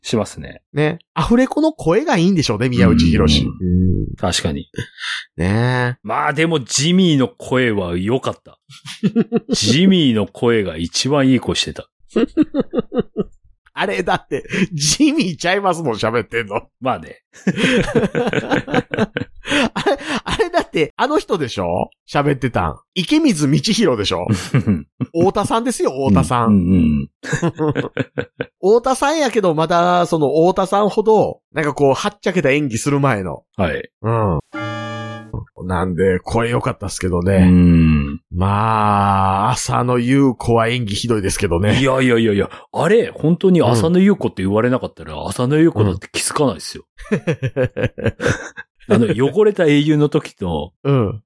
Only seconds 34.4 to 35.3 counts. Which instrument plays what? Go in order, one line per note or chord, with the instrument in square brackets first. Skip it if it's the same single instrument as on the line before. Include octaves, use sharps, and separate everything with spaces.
[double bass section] A2 [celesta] D#4 F6 C7 [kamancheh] D5 G#5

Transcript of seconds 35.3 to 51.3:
ん。なんで、声良かったっすけどうね。ん。まあ、浅野優子は演技ひどいですけどいね。やいやいやいや、あれ、本当に浅野優子って言われなかったら、浅野優子だって気づかないですよ。あの、汚れた英雄の時と、うん。